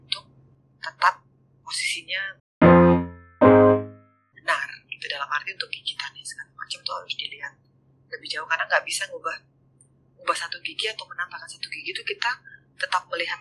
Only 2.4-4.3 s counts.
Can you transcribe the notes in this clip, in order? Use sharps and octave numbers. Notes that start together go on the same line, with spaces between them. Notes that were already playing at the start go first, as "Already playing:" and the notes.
F2 F3 C4
G#2 G#3 C4 D#4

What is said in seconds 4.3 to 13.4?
benar. Gitu dalam arti untuk gigitannya segala macam tuh harus dilihat lebih jauh. Karena nggak bisa ngubah ngubah satu gigi atau menambahkan satu gigi itu kita tetap melihat